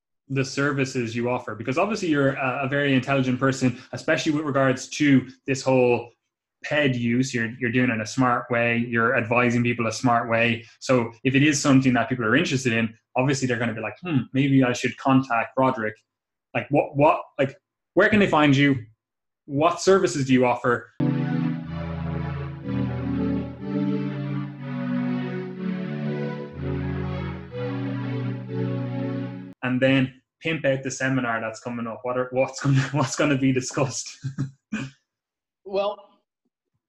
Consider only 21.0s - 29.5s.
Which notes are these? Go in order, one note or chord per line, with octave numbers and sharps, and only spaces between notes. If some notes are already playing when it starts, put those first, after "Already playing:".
Already playing: C#3 E3 B3 D4
F#5
E2 C#3 E3 D5
A4
E2 B2 G3 C#4 B4
A4
C#3 G3 D4 A4
C#3 F#3 B3
F#4
D3 F#3 A3
B4
E2 C#3 F#3
C#5
B2 G3 C#4 B4
A4
B2 F#3 C#4 A4
A4